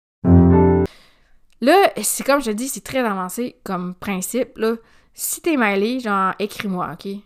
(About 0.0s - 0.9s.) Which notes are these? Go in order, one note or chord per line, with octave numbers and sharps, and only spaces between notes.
F2 C3
G3 D4 A4